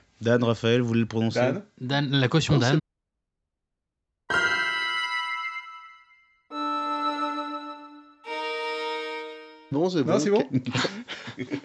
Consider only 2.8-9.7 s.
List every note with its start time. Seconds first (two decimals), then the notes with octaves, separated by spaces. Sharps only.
4.30 B5 E6 F6 G6 C7
6.52 D4 E6
8.25 D#4 A#4